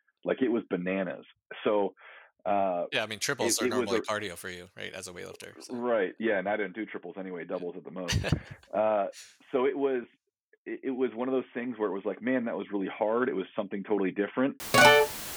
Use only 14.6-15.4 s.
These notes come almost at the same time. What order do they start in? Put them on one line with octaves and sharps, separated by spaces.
C#5 F#5 D5 A4